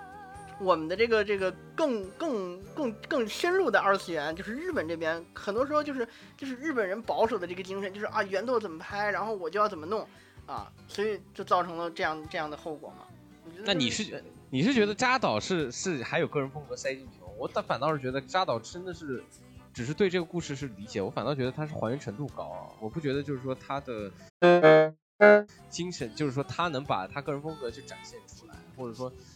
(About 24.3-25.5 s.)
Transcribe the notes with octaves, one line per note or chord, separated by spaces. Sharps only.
F3
D#3
G#3